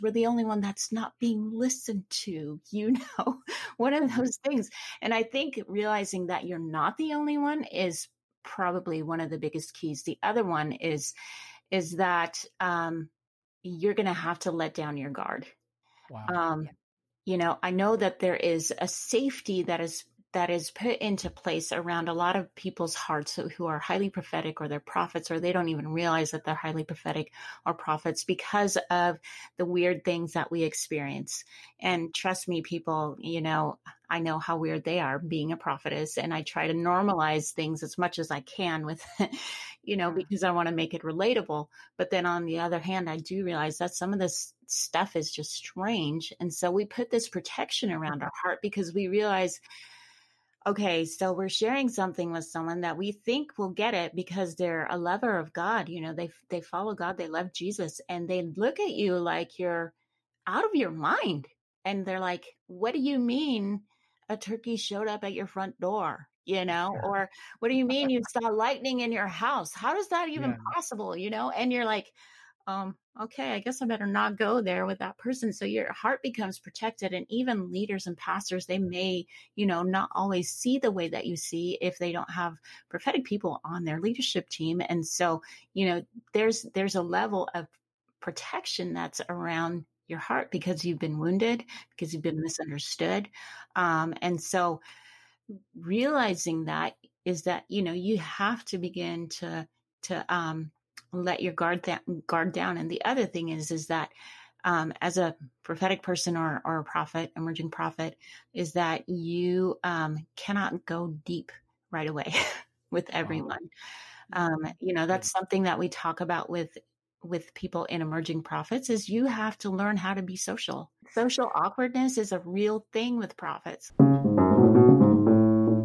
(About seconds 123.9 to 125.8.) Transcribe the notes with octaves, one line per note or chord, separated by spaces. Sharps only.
C#3
G#2
F#2
G#2
B2
A2
B2
C#3
G#2
G#2
A2
A2